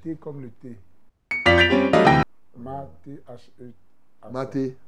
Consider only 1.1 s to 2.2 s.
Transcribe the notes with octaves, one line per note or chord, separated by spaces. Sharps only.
C#7
F2 F4 D5 B6 F7
G6 A6 B6 D7 F7
G3 C4 C#4
F#3 G3 A3 D4 D#5 F5
D2 C3 E3 G5 A#6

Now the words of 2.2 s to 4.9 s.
Mathé H-E. Mathé.